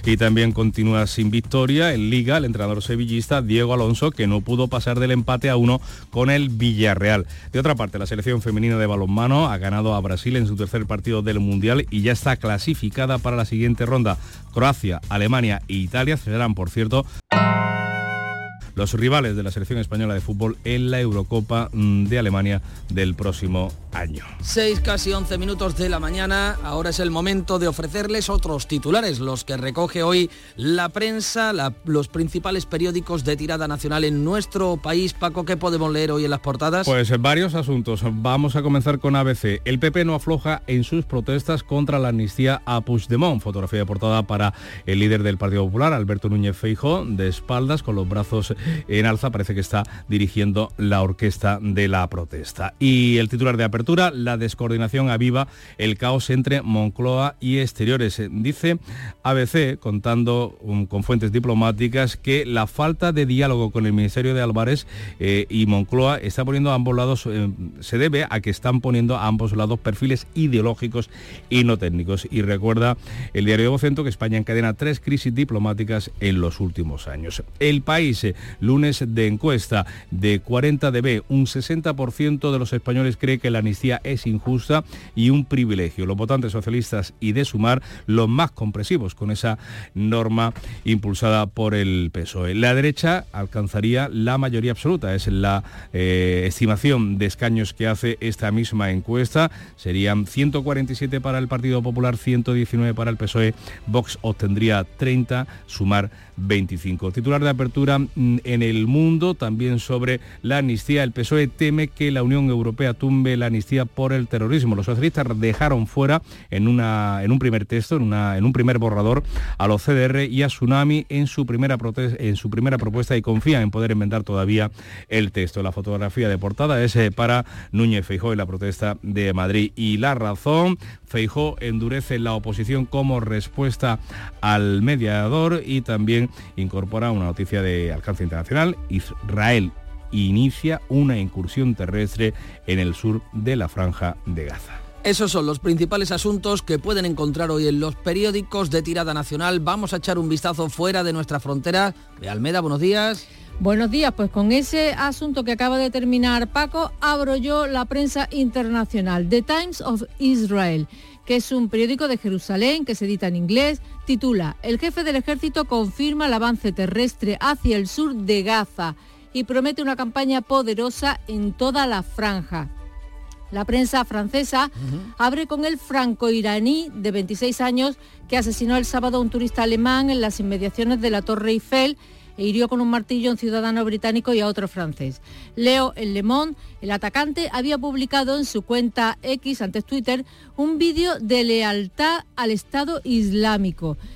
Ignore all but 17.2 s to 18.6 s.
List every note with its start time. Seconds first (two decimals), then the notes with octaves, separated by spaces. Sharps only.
17.32 A2 F3 G3 G#3 C5 E5 F#5 A#5